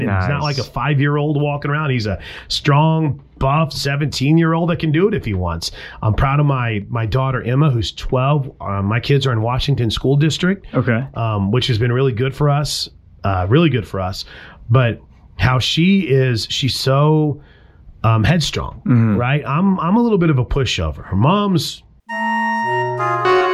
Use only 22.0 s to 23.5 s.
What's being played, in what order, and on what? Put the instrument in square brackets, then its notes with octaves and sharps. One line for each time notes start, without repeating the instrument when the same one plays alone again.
[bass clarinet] A3 [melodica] A#5
[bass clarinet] B2
[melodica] F4 G#4
[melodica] F4 C#5 [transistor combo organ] F#4